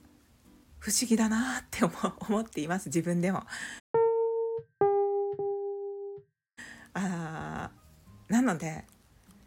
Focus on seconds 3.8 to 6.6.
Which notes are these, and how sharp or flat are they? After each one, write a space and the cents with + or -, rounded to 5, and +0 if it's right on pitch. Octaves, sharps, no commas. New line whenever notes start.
A#4 -40
G4 +45
G4 +40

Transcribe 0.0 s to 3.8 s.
不思議だなって思っています。自分でも。